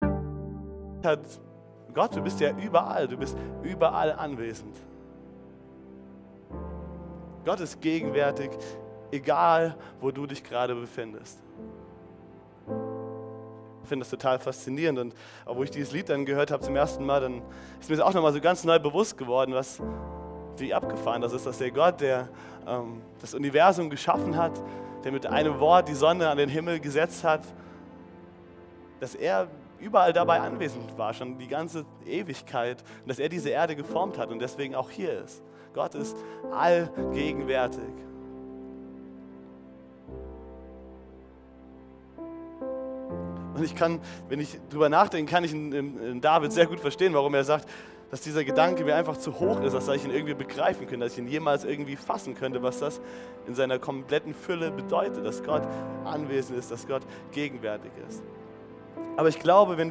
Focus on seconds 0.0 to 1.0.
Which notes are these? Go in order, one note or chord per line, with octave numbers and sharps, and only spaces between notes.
D2 D3 G3 D4 G4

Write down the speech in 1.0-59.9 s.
hat, Gott, du bist ja überall, du bist überall anwesend. Gott ist gegenwärtig, egal wo du dich gerade befindest. Ich finde das total faszinierend und wo ich dieses Lied dann gehört habe zum ersten Mal, dann ist mir das auch nochmal so ganz neu bewusst geworden, was, wie abgefahren das ist, dass der Gott, der ähm, das Universum geschaffen hat, der mit einem Wort die Sonne an den Himmel gesetzt hat, dass er überall dabei anwesend war, schon die ganze Ewigkeit, und dass er diese Erde geformt hat und deswegen auch hier ist. Gott ist allgegenwärtig. Und ich kann, wenn ich drüber nachdenke, kann ich in, in, in David sehr gut verstehen, warum er sagt, dass dieser Gedanke mir einfach zu hoch ist, dass ich ihn irgendwie begreifen könnte, dass ich ihn jemals irgendwie fassen könnte, was das in seiner kompletten Fülle bedeutet, dass Gott anwesend ist, dass Gott gegenwärtig ist. Aber ich glaube, wenn